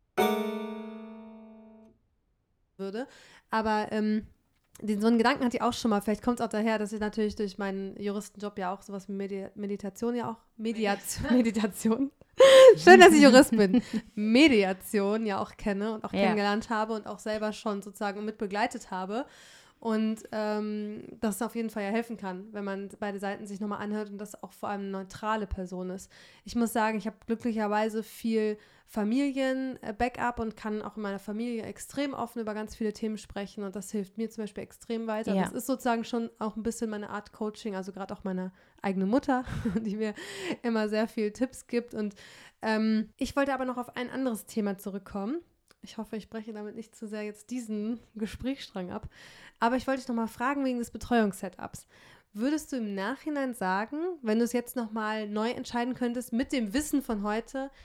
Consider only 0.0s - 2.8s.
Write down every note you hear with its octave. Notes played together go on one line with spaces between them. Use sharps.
G#3 A3 A#4 F#5 D6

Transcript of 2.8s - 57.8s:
würde. Aber ähm, den, so einen Gedanken hatte ich auch schon mal. Vielleicht kommt es auch daher, dass ich natürlich durch meinen Juristenjob ja auch sowas wie Medi Meditation ja auch. Mediation. Meditation. Schön, dass ich Jurist bin. Mediation ja auch kenne und auch ja. kennengelernt habe und auch selber schon sozusagen mit begleitet habe. Und ähm, das auf jeden Fall ja helfen kann, wenn man beide Seiten sich nochmal anhört und das auch vor allem eine neutrale Person ist. Ich muss sagen, ich habe glücklicherweise viel Familien-Backup und kann auch in meiner Familie extrem offen über ganz viele Themen sprechen und das hilft mir zum Beispiel extrem weiter. Ja. Das ist sozusagen schon auch ein bisschen meine Art Coaching, also gerade auch meine eigene Mutter, die mir immer sehr viele Tipps gibt. Und ähm, ich wollte aber noch auf ein anderes Thema zurückkommen. Ich hoffe, ich breche damit nicht zu sehr jetzt diesen Gesprächsstrang ab. Aber ich wollte dich nochmal fragen wegen des Betreuungssetups. Würdest du im Nachhinein sagen, wenn du es jetzt nochmal neu entscheiden könntest, mit dem Wissen von heute,